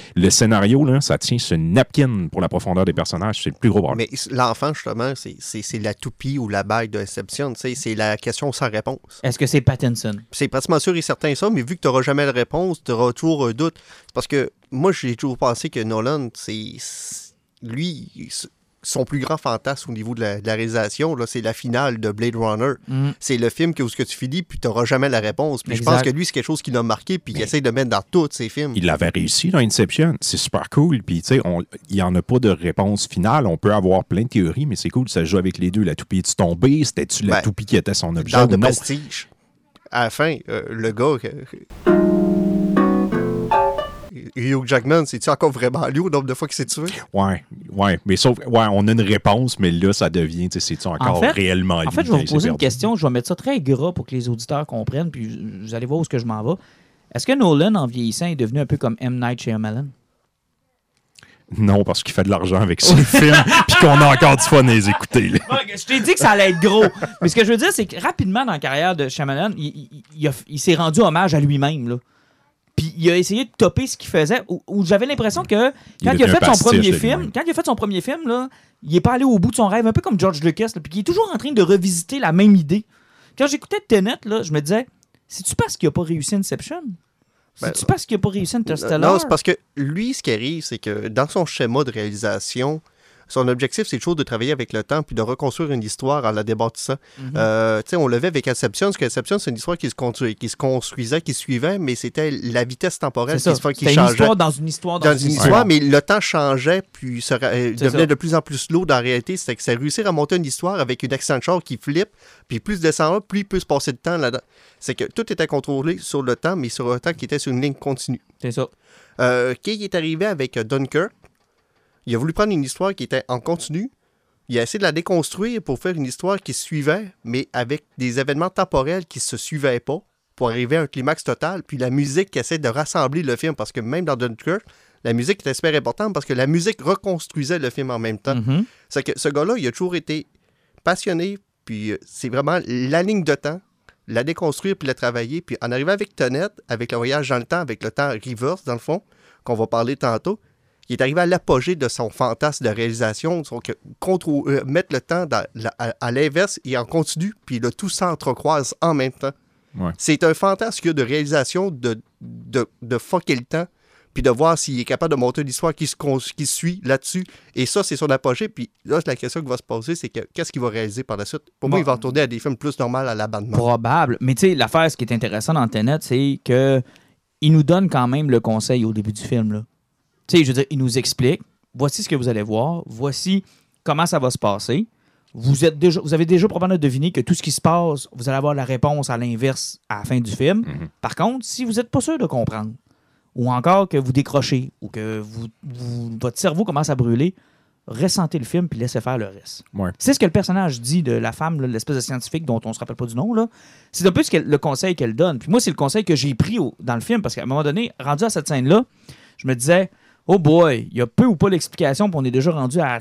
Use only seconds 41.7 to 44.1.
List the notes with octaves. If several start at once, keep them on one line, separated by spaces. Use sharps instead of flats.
F3 G3 G#3 D#4 F4 F#4
G3 B3 C#4 D#4 F#4
B2 F3 A3
G4 C#5 D5 F5 G#5 A5
D5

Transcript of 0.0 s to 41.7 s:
Le scénario, là, ça tient sur une napkin pour la profondeur des personnages. C'est le plus gros problème. Mais l'enfant, justement, c'est- c'est c'est la toupie ou la bague de Inception. C'est la question sans réponse. Est-ce que c'est Pattinson? C'est pratiquement sûr et certain ça, mais vu que tu n'auras jamais la réponse, tu auras toujours un doute. C'est Parce que moi, j'ai toujours pensé que Nolan, c'est. c'est- Lui, son plus grand fantasme au niveau de la, de la réalisation, là, c'est la finale de Blade Runner. Mm. C'est le film que, où ce que tu finis, puis tu n'auras jamais la réponse. Puis je pense que lui, c'est quelque chose qui l'a marqué, puis il essaie de mettre dans tous ses films. Il l'avait réussi dans Inception. C'est super cool. Puis, tu sais, il n'y en a pas de réponse finale. On peut avoir plein de théories, mais c'est cool. Ça joue avec les deux. La toupie est-tu tombée? C'était-tu la Ben, toupie qui était son objet Dans ou de non? prestige. À la fin, euh, le gars, euh,